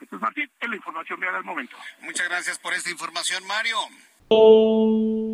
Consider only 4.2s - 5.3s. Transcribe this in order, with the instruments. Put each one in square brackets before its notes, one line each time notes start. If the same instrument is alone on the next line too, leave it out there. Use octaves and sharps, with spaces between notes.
[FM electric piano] A3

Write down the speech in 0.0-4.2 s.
Jesús Martín, es la información real del momento. Muchas gracias por esta información, Mario.